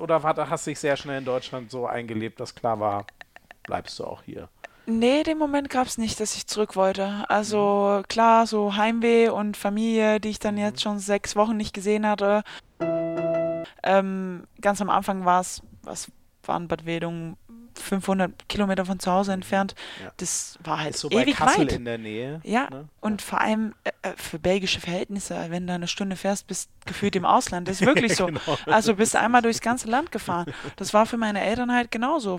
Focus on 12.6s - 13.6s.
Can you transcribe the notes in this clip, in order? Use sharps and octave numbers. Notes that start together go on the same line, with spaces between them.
E3 E5
E3 E5
E5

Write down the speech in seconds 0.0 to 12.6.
Oder war, hast du dich sehr schnell in Deutschland so eingelebt, dass klar war, bleibst du auch hier? Nee, den Moment gab es nicht, dass ich zurück wollte. Also mhm. klar, so Heimweh und Familie, die ich dann mhm. jetzt schon sechs Wochen nicht gesehen hatte.